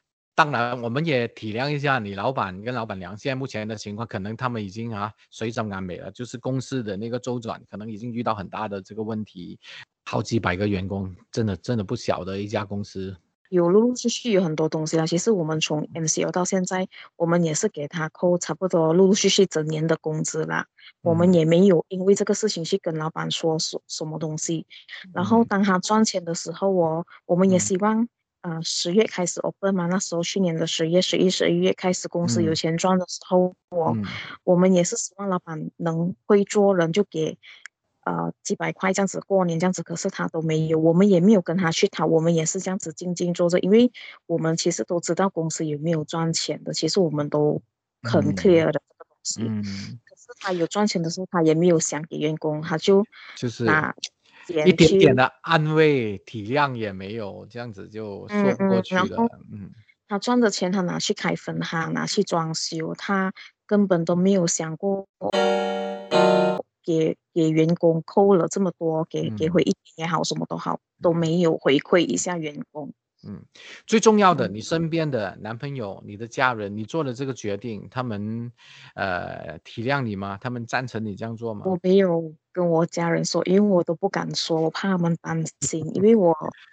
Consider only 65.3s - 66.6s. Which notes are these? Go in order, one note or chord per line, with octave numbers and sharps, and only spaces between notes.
G3 C#4 F#4 A#4
D#3 F#3 D4 D#4 F4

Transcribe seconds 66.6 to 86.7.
给给员工扣了这么多，给给嗯回一点也好，什么都好，都没有回馈一下员工。嗯，最重要的，嗯你身边的男朋友、你的家人，你做了这个决定，他们呃体谅你吗？他们赞成你这样做吗？我没有跟我家人说，因为我都不敢说，我怕他们担心， 因为我